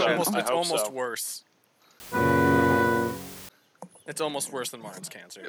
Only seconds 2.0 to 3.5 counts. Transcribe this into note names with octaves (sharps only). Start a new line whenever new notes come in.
F#2 A#2 C#3 F#4 B4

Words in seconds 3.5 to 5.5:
It's almost worse than Martin's cancer.